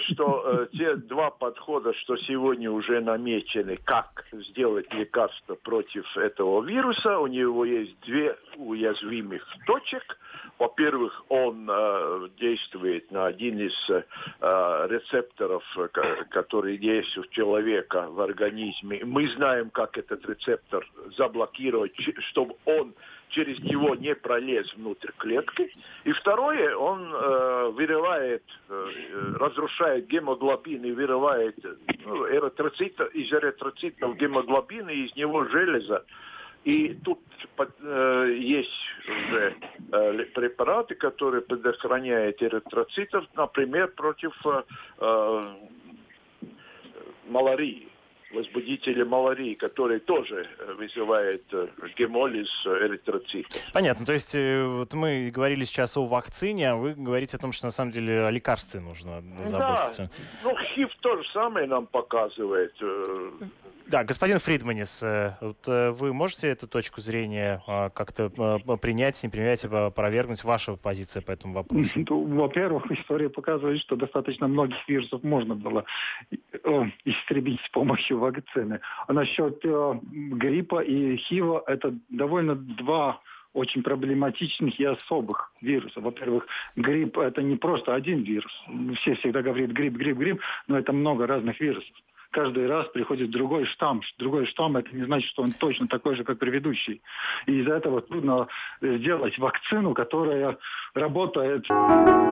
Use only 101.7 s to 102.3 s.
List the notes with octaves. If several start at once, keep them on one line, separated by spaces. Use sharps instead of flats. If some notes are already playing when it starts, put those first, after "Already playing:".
Already playing: G#2 F#4 G#4
E4
F#4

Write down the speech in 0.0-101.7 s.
что э, те два подхода, что сегодня уже намечены, как сделать лекарство против этого вируса, у него есть две уязвимых точек. Во-первых, он э, действует на один из э, рецепторов, который есть у человека в организме. Мы знаем, как этот рецептор заблокировать, чтобы он через него не пролез внутрь клетки. И второе, он э, вырывает, э, разрушает гемоглобин и вырывает ну, эритроцита, из эритроцитов гемоглобин и из него железо. И тут э, есть уже э, препараты, которые предохраняют эритроцитов, например, против э, э малярии возбудители малярии, который тоже э, вызывает э, гемолиз эритроцитов. Понятно. То есть вот мы говорили сейчас о вакцине, а вы говорите о том, что на самом деле о лекарстве нужно заботиться. Да. Ну, ХИВ то же самое нам показывает. Э, да, господин Фридманис, вот вы можете эту точку зрения как-то принять, не принять, опровергнуть? Ваша позиция по этому вопросу? Ну, во-первых, история показывает, что достаточно многих вирусов можно было истребить с помощью вакцины. А насчет э, гриппа и ХИВа это довольно два очень проблематичных и особых вирусов. Во-первых, грипп это не просто один вирус. Все всегда говорят грипп, грипп, грипп, но это много разных вирусов. Каждый раз приходит другой штамм. Другой штамм это не значит, что он точно такой же, как предыдущий. И из-за этого трудно сделать вакцину, которая работает